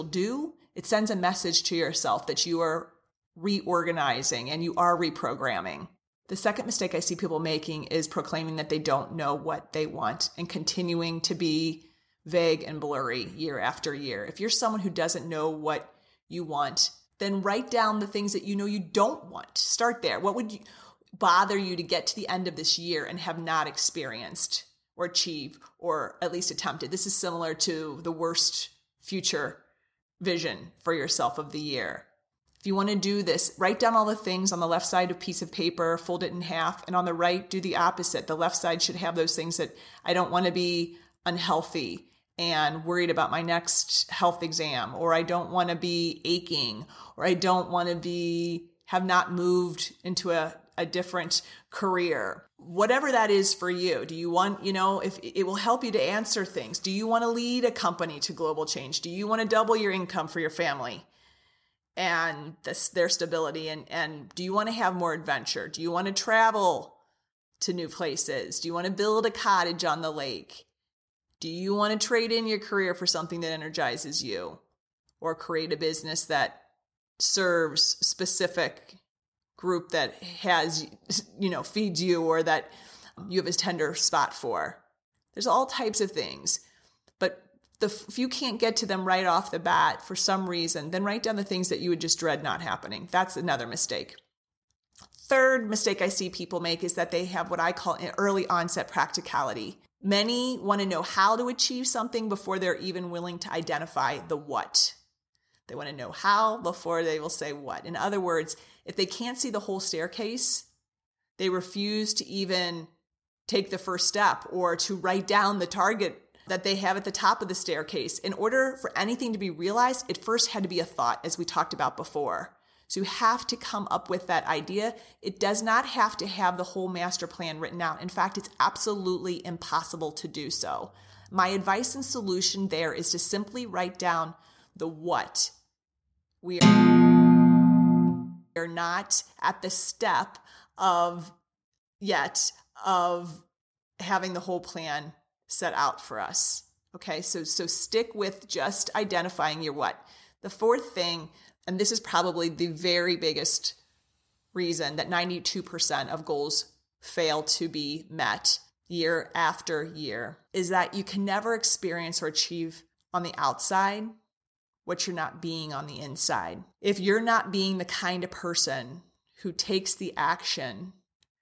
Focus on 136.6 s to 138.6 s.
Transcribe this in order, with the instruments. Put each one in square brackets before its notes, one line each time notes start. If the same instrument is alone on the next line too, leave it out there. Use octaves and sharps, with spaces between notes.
[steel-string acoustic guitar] B2 F3 G#3 F4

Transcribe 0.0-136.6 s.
do, it sends a message to yourself that you are reorganizing and you are reprogramming. The second mistake I see people making is proclaiming that they don't know what they want and continuing to be vague and blurry year after year. If you're someone who doesn't know what you want, then write down the things that you know you don't want. Start there. What would you, bother you to get to the end of this year and have not experienced or achieved or at least attempted? This is similar to the worst future vision for yourself of the year. If you want to do this, write down all the things on the left side of a piece of paper, fold it in half, and on the right, do the opposite. The left side should have those things that I don't want to be unhealthy and worried about my next health exam, or I don't want to be aching, or I don't want to be, have not moved into a, a different career. Whatever that is for you. Do you want, you know, if it will help you to answer things. Do you want to lead a company to global change? Do you want to double your income for your family? and this, their stability and, and do you want to have more adventure? Do you want to travel to new places? Do you want to build a cottage on the lake? Do you want to trade in your career for something that energizes you or create a business that serves specific group that has, you know, feeds you or that you have a tender spot for? There's all types of things. But the, if you can't get to them right off the bat for some reason, then write down the things that you would just dread not happening. That's another mistake. Third mistake I see people make is that they have what I call an early onset practicality. Many want to know how to achieve something before they're even willing to identify the what. They want to know how before they will say what. In other words, if they can't see the whole staircase, they refuse to even take the first step or to write down the target that they have at the top of the staircase. In order for anything to be realized, it first had to be a thought, as we talked about before. So you have to come up with that idea. It does not have to have the whole master plan written out. In fact, it's absolutely impossible to do so. My advice and solution there is to simply write down the what. We